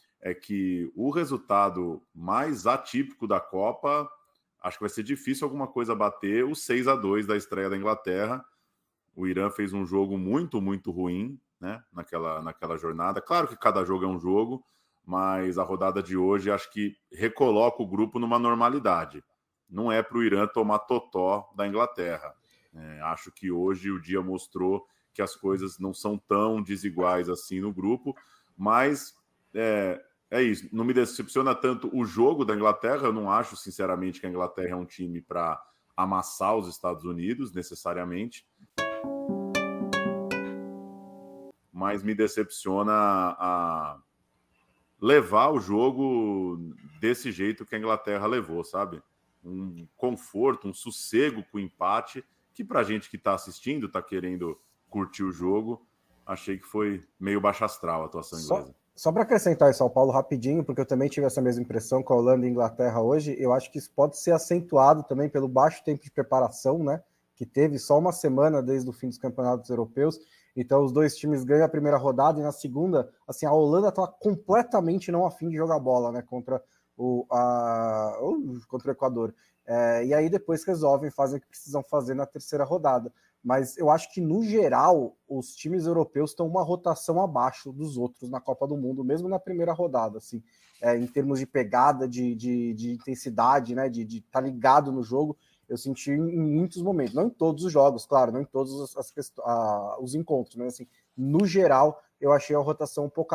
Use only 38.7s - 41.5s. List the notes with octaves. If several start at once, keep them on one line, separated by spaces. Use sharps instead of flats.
E4 C#5
C#4
G3
C#4 D5
G3
C#5
G3
C#4 B4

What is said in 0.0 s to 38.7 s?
é que o resultado mais atípico da Copa, acho que vai ser difícil alguma coisa bater o 6 a 2 da estreia da Inglaterra. O Irã fez um jogo muito, muito ruim, né, naquela, naquela jornada. Claro que cada jogo é um jogo, mas a rodada de hoje acho que recoloca o grupo numa normalidade. Não é para o Irã tomar totó da Inglaterra. É, acho que hoje o dia mostrou que as coisas não são tão desiguais assim no grupo, mas é, é isso. Não me decepciona tanto o jogo da Inglaterra. Eu não acho, sinceramente, que a Inglaterra é um time para amassar os Estados Unidos, necessariamente,